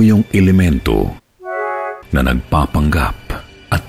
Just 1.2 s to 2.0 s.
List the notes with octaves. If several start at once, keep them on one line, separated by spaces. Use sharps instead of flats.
F#4 G#4 C#5 E5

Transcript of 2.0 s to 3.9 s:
na nagpapanggap at